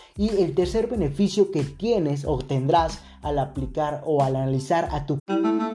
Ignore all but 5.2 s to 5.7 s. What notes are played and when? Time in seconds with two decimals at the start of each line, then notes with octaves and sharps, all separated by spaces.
5.29 G3 E4
5.43 A3
5.59 A3 A#3